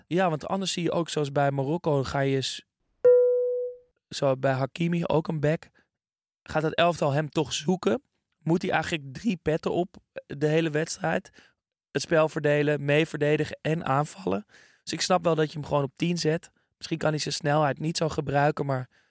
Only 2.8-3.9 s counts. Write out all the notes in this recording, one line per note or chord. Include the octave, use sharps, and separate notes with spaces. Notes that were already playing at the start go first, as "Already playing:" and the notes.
B4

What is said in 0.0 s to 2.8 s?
ja, want anders zie je ook zoals bij Marokko, ga je s-